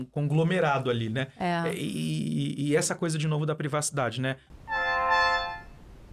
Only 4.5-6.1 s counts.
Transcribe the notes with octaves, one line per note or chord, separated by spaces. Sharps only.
C4 F4 A5
A5